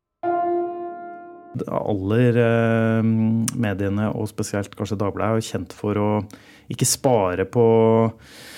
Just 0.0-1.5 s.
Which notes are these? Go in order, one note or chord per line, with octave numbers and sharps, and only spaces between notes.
F4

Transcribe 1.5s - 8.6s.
aller mediene, og spesielt kanskje Dagbladet, er jo kjent for å ikke spare på